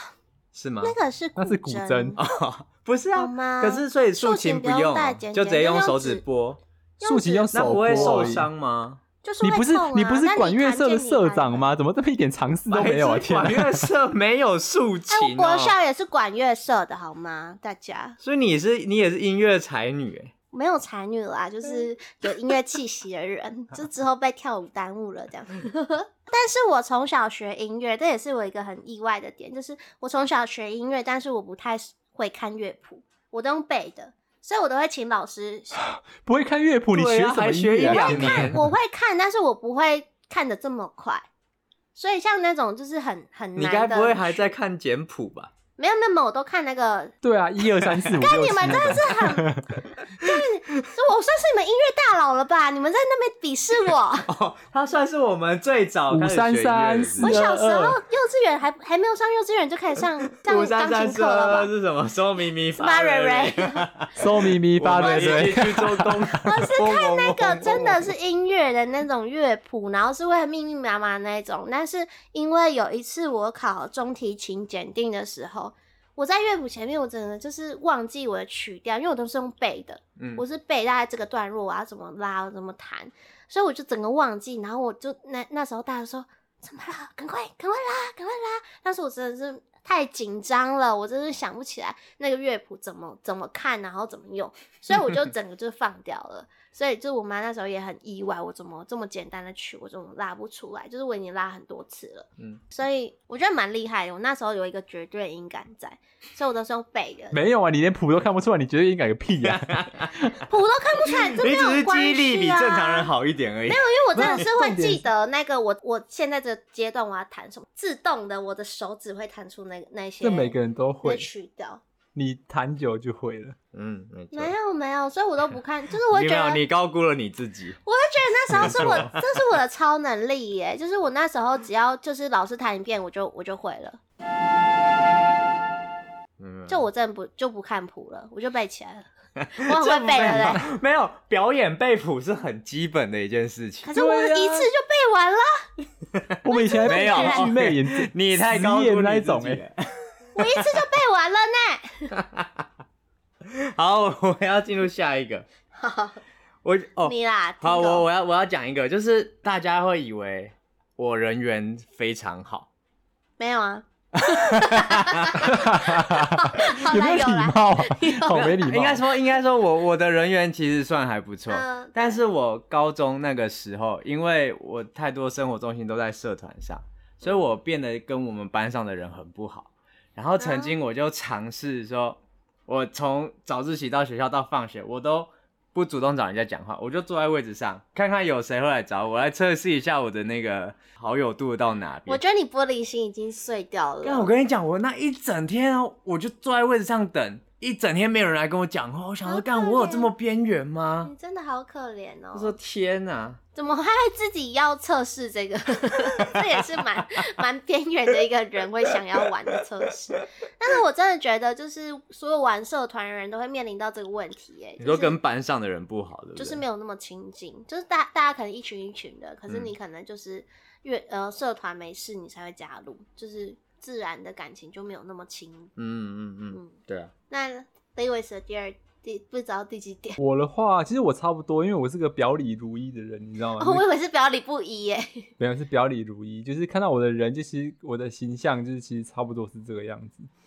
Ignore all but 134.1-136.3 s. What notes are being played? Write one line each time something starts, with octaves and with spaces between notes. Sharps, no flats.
F5 A5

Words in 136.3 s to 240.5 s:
嗯，就我真的不就不看谱了，我就背起来了，我很会背了嘞。没有表演背谱是很基本的一件事情，可是我一次就背完了。我们以前没有。你太高估那一种哎，我一次就背完了呢。好，我要进入下一个。我哦，你啦。好，我我要我要讲一个，就是大家会以为我人缘非常好。没有啊。有没有礼貌？好没礼貌。应该说，应该说我我的人缘其实算还不错。但是我高中那个时候，因为我太多生活重心都在社团上，所以我变得跟我们班上的人很不好。然后曾经我就尝试说。我从早自习到学校到放学，我都不主动找人家讲话，我就坐在位置上，看看有谁会来找我，来测试一下我的那个好友度到哪边。我觉得你玻璃心已经碎掉了。但我跟你讲，我那一整天哦，我就坐在位置上等，一整天没有人来跟我讲话，我想说，干我有这么边缘吗？你真的好可怜哦！我说天哪，怎么还会自己要测试这个？这也是蛮蛮边缘的一个人会想要玩的测试。但是我真的觉得，就是所有玩社团的人都会面临到这个问题，哎，你说跟班上的人不好的，就是没有那么亲近，就是大大家可能一群一群的，可是你可能就是越呃社团没事你才会加入，就是。自然的感情就没有那么亲。嗯嗯嗯嗯，对啊。那 Lewis 的第二第不知道第几点？我的话，其实我差不多，因为我是个表里如一的人，你知道吗？哦，我以为是表里不一耶。没有，是表里如一，就是看到我的人，就其实我的形象就是其实差不多是这个样子。